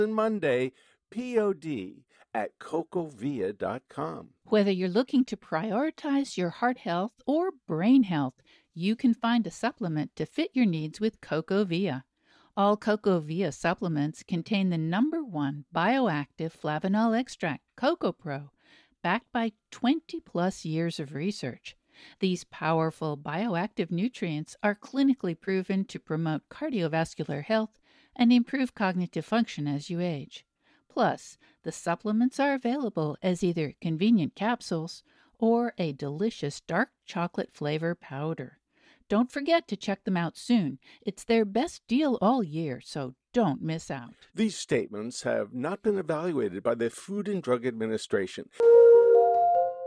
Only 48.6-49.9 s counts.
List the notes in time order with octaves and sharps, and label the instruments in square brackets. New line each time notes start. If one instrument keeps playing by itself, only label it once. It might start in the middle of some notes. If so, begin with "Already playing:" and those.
Already playing: [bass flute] A#4
[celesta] C5
G4
F5
F5
C5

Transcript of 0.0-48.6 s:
in Monday, P-O-D at cocovia.com. Whether you're looking to prioritize your heart health or brain health, you can find a supplement to fit your needs with CocoVia. All CocoVia supplements contain the number one bioactive flavanol extract, Cocoapro, backed by 20 plus years of research. These powerful bioactive nutrients are clinically proven to promote cardiovascular health and improve cognitive function as you age. Plus, the supplements are available as either convenient capsules or a delicious dark chocolate flavor powder. Don't forget to check them out soon. It's their best deal all year, so don't miss out. These statements have not been evaluated by the Food and Drug Administration.